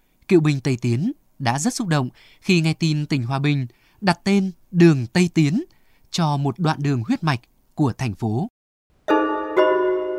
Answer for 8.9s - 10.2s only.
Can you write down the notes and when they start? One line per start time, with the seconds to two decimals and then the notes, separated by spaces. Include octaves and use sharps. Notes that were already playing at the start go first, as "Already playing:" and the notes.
9.08 D#4 G#4 A4 C5 D#5 E5
9.57 F#4 G4 C5 D#5 B5